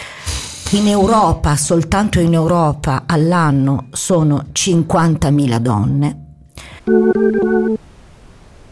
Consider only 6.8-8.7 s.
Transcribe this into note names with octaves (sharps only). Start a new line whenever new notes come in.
A3 F#4
A3 G4
G4
A3 F#4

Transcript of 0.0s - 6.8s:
In Europa, soltanto in Europa, all'anno sono 50.000 donne.